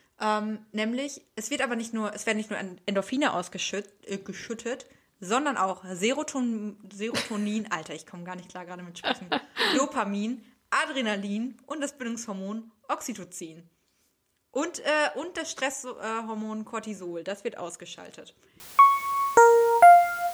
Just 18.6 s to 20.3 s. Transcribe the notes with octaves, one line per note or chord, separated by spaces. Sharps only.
C#6
A#4
F5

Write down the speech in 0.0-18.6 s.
ähm, nämlich, es wird aber nicht nur, es werden nicht nur Endorphine ausgeschüttet, äh, geschüttet, sondern auch Seroton, Serotonin, Alter, ich komme gar nicht klar gerade mit sprechen, Dopamin, Adrenalin und das Bindungshormon Oxytocin. Und, äh, und das Stresshormon Cortisol, das wird ausgeschaltet.